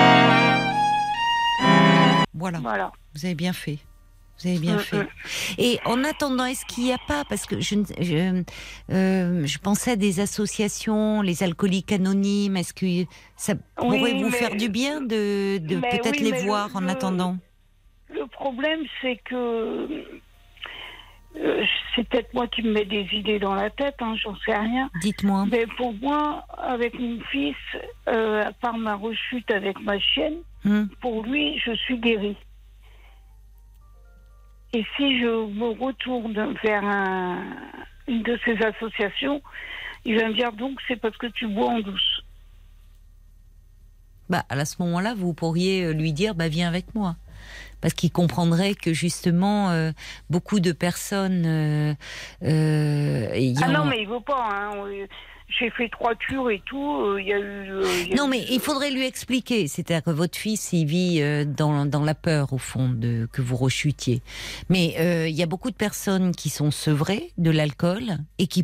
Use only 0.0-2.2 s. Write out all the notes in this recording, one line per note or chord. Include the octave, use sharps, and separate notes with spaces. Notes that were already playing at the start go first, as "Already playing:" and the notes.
Already playing: C3 F3 A#3 D#4 F#5
G5
G#5
A#5
C#3 E3 G3 C4 B5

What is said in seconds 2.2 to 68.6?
Voilà, Voilà. vous avez bien fait. Vous avez bien fait. Et en attendant, est-ce qu'il n'y a pas, parce que je, je, euh, je pensais à des associations, les alcooliques anonymes, est-ce que ça Oui, pourrait vous mais- faire du bien de, de peut-être oui, les le- voir en attendant? Le problème, c'est que euh, c'est peut-être moi qui me mets des idées dans la tête, hein, j'en sais rien. Dites-moi. Mais pour moi, avec mon fils, euh, à part ma rechute avec ma chienne, Hmm. pour lui, je suis guérie. Et si je me retourne vers un- une de ces associations, il va me dire donc c'est parce que tu bois en douce. Bah, à ce moment-là, vous pourriez euh, lui dire, bah, viens avec moi. Parce qu'il comprendrait que justement, euh, beaucoup de personnes euh, euh, ayant- Ah non, mais il veut pas. Hein. Euh, J'ai fait trois cures et tout. euh, y a eu. euh, il y a Non, eu- mais il faudrait lui expliquer. C'est-à-dire que votre fils, il vit euh, dans, dans la peur, au fond, de que vous rechutiez. Mais euh, il y a beaucoup de personnes qui sont sevrées de l'alcool et qui,